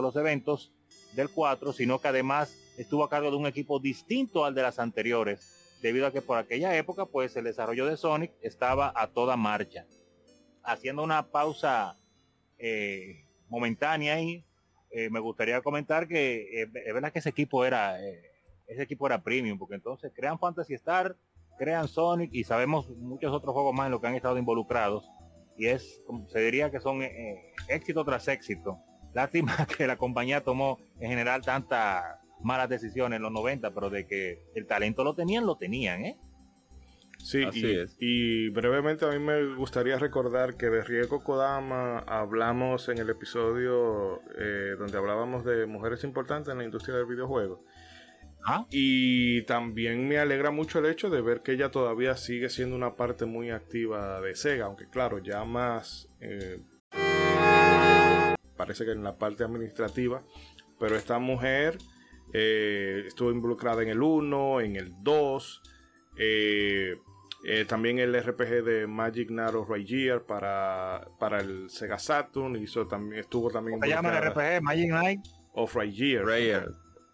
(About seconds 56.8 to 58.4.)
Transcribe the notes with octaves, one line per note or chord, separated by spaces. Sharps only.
F2 D#3 G4
G#4
G#4